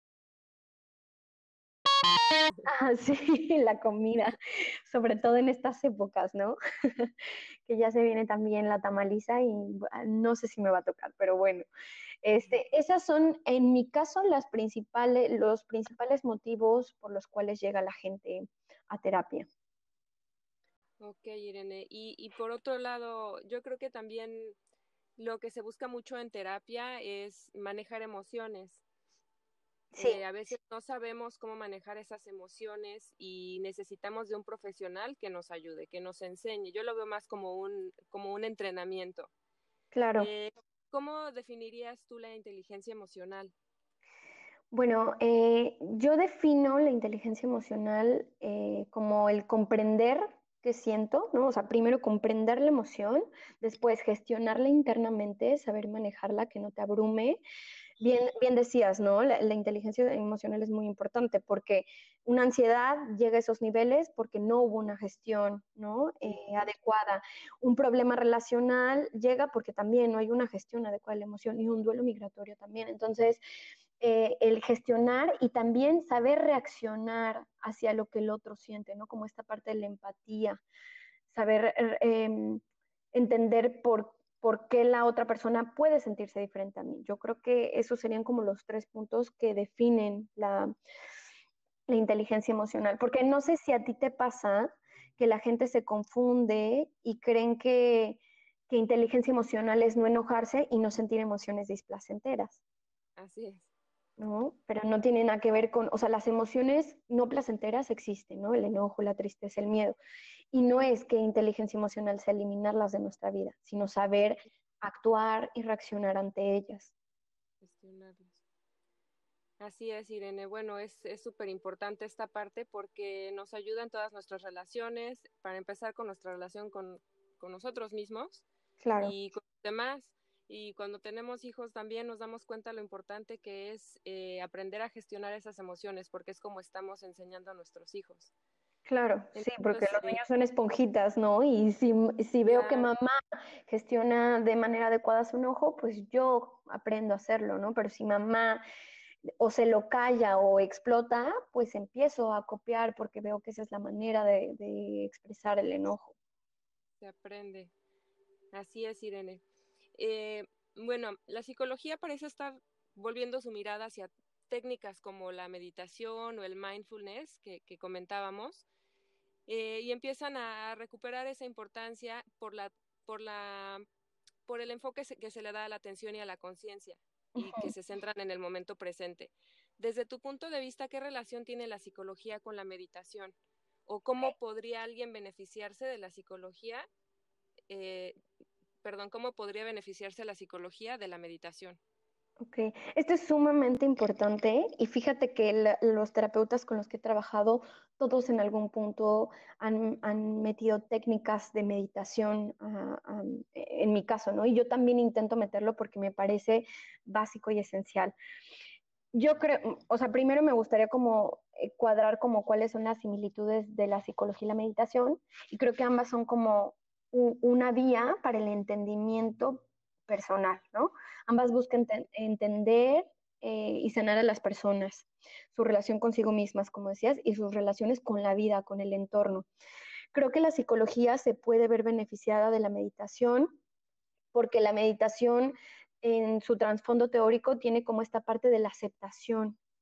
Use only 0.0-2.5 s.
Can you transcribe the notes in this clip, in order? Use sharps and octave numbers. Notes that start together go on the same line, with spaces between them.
C#5
F3
A#4
D#4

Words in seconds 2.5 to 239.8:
ah, sí, la comida, sobre todo en estas épocas, ¿no? que ya se viene también la tamaliza y no sé si me va a tocar, pero bueno, este, esas son, en mi caso, las principales, los principales motivos por los cuales llega la gente a terapia. Ok, Irene. Y, y por otro lado, yo creo que también lo que se busca mucho en terapia es manejar emociones. Sí. Eh, a veces no sabemos cómo manejar esas emociones y necesitamos de un profesional que nos ayude, que nos enseñe. Yo lo veo más como un, como un entrenamiento. Claro. Eh, ¿Cómo definirías tú la inteligencia emocional? Bueno, eh, yo defino la inteligencia emocional como el comprender que siento, ¿no? O sea, primero comprender la emoción, después gestionarla internamente, saber manejarla, que no te abrume. Bien, bien decías, ¿no? La, inteligencia emocional es muy importante porque una ansiedad llega a esos niveles porque no hubo una gestión, ¿no? Eh, adecuada. Un problema relacional llega porque también no hay una gestión adecuada de la emoción y un duelo migratorio también. Entonces, eh, el gestionar y también saber reaccionar hacia lo que el otro siente, ¿no? Como esta parte de la empatía, saber em, entender por, por qué la otra persona puede sentirse diferente a mí. Yo creo que esos serían como los tres puntos que definen la, la inteligencia emocional, porque no sé si a ti te pasa que la gente se confunde y creen que, que inteligencia emocional es no enojarse y no sentir emociones displacenteras. Así es. ¿No? Pero no tiene nada que ver con, o sea, las emociones no placenteras existen, ¿no? El enojo, la tristeza, el miedo. Y no es que inteligencia emocional sea eliminarlas de nuestra vida, sino saber actuar y reaccionar ante ellas. Gestionarlas. Así es, Irene. Bueno, es súper importante esta parte porque nos ayuda en todas nuestras relaciones, para empezar con nuestra relación con, con nosotros mismos claro. y con los demás. Y cuando tenemos hijos también nos damos cuenta lo importante que es eh, aprender a gestionar esas emociones, porque es como estamos enseñando a nuestros hijos. Claro, sí, porque los niños son esponjitas, ¿no? Y si, si veo que mamá gestiona de manera adecuada su enojo, pues yo aprendo a hacerlo, ¿no? Pero si mamá o se lo calla o explota, pues empiezo a copiar porque veo que esa es la manera de, expresar el enojo. Se aprende. Así es, Irene. Eh, bueno, la psicología parece estar volviendo su mirada hacia técnicas como la meditación o el mindfulness que, comentábamos, eh, y empiezan a recuperar esa importancia por la, por la, por el enfoque que se le da a la atención y a la conciencia y que se centran en el momento presente. Desde tu punto de vista, ¿qué relación tiene la psicología con la meditación? ¿O cómo podría alguien beneficiarse de la psicología? Eh, perdón, ¿cómo podría beneficiarse la psicología de la meditación? Ok, esto es sumamente importante y fíjate que los terapeutas con los que he trabajado, todos en algún punto han, metido técnicas de meditación en mi caso, ¿no? Y yo también intento meterlo porque me parece básico y esencial. Yo creo, o sea, primero me gustaría como eh, cuadrar como cuáles son las similitudes de la psicología y la meditación y creo que ambas son como una vía para el entendimiento personal, ¿no? Ambas buscan entender eh, y sanar a las personas, su relación consigo mismas, como decías, y sus relaciones con la vida, con el entorno. Creo que la psicología se puede ver beneficiada de la meditación porque la meditación en su trasfondo teórico tiene como esta parte de la aceptación,